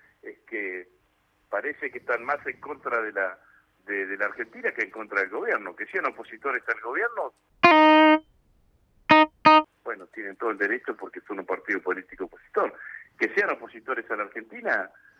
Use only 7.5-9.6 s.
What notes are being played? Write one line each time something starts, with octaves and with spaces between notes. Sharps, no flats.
F4
D#4
D#4
D#4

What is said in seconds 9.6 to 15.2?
bueno, tienen todo el derecho porque son un partido político opositor. Que sean opositores a la Argentina,